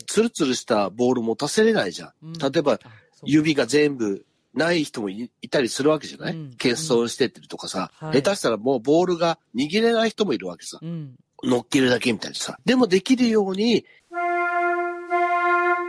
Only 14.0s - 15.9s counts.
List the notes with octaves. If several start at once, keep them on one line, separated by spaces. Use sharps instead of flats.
F4
F4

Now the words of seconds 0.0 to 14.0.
ツルツルしたボール持たせれないじゃん。うん例えば指が全部ない人もいいたりするわけじゃない、うん欠損してってるとかさ、はい下手したらもうボールが握れない人もいるわけさ。うん。乗っけるだけみたいなさ。でもできるように、